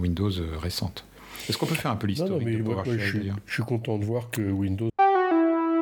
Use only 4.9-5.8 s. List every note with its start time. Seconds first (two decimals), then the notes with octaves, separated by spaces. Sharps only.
4.99 G4
5.15 F#4
5.31 E4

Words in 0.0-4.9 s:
Windows euh, récente. Est-ce qu'on peut faire un peu l'historique de PowerShell je, je, suis content de voir que Windows